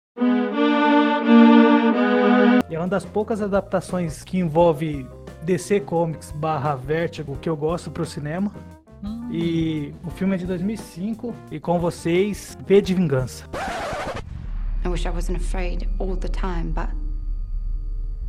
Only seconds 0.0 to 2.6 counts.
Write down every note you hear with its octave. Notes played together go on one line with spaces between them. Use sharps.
G#3 B3
A#3 D4
A#3 D4
G#3 B3